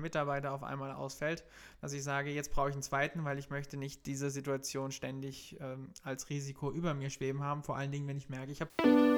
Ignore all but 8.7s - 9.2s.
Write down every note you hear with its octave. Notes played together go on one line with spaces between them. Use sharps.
E4
B3 D4